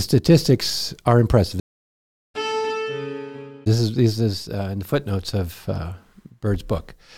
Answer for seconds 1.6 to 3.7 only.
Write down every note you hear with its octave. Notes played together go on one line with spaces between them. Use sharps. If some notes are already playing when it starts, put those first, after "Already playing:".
A4
C#3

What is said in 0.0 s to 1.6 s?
statistics are impressive.